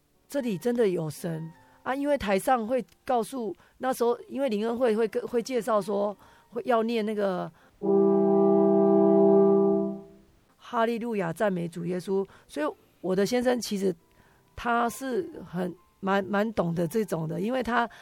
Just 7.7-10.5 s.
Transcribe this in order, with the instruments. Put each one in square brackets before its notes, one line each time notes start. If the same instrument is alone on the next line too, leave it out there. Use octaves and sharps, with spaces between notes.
[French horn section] E3 G3 E4 G4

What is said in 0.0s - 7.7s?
这里真的有神啊，因为台上会告诉那时候，因为灵恩会会会介绍说会要念那个。